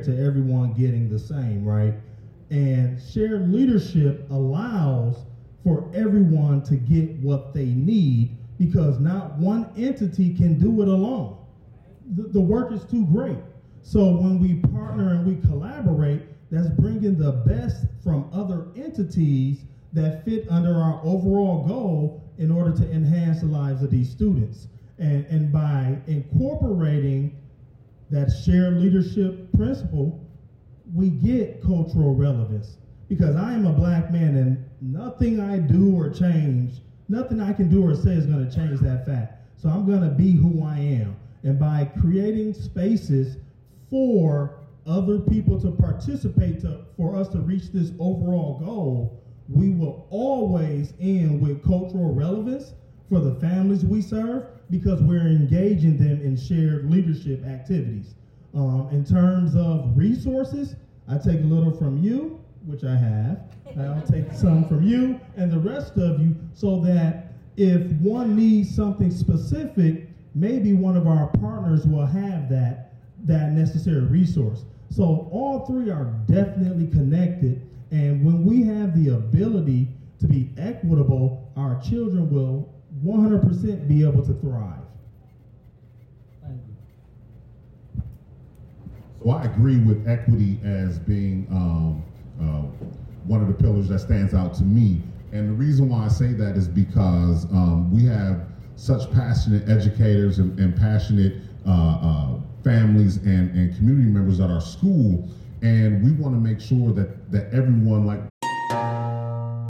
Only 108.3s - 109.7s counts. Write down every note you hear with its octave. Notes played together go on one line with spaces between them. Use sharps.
A#5
A#2